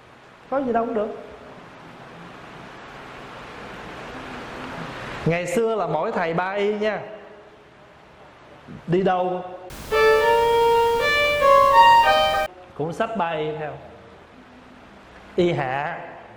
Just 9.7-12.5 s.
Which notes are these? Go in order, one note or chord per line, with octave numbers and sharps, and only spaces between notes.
A4 D5
A#4
D5
C#5 C6
A#5
D#5 G5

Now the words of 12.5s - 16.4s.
cũng sách ba y theo. Y hạ,